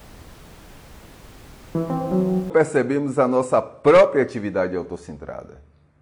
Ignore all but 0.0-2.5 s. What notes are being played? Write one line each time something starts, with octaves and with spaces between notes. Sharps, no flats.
E3
C4
F#3